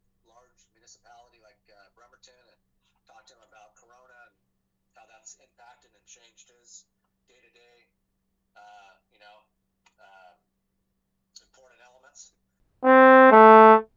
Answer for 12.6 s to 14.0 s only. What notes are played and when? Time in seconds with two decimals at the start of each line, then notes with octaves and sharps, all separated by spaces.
12.85 C4
13.32 A3